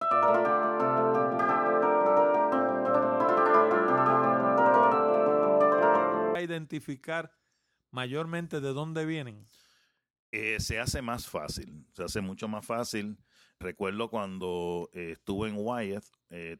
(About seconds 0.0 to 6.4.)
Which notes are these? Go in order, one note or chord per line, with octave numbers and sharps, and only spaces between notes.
E5
A#2 D5
A#4
A3
F4
D3 G4
A3
C3 A4
F3 A3
A#2 G4
F3 A3
G4
D3 A4
F3 A3
D3 A#4
G3
A4
D3 A#4
A3 G4
A#2 C4
G3
A#2 C4
D4
A3
D3 E4
F4
A3 G4
D4
A2 E4
G3 F4
C3 G4
A4
F3 A3 G4
A2
G3
A#2 A#4
C5
A3 A#4
D5
D3 E5
F3
A3
D3
G3
D3 D5
C5
F3 A3 A#4
A2 C5
F3 A3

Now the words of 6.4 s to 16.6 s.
a identificar mayormente de dónde vienen? Eh, se hace más fácil, se hace mucho más fácil. Recuerdo cuando eh, estuve en Wyatt, eh,